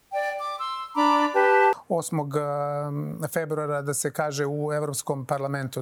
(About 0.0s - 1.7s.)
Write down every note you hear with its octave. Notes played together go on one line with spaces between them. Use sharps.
D5 G5
D6
C6 E6
D4 A#5 B5 D6
G4 B4 A5